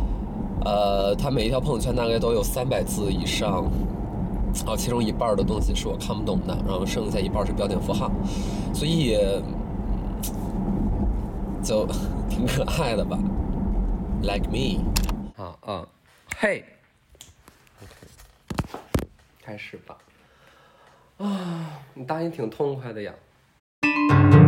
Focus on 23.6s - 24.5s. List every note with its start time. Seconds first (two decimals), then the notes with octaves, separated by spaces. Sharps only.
23.83 D4 B5 D#7 E7
23.96 C6
24.09 F#1 C#2 G2
24.31 A#2 D3 F3 F#3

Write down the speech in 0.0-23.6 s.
呃，他每一条朋友圈大概都有三百字以上，啊，其中一半儿的东西是我看不懂的，然后剩下一半儿是标点符号，所以就挺可爱的吧，like me。啊啊，嘿，OK，开始吧。啊，你答应挺痛快的呀。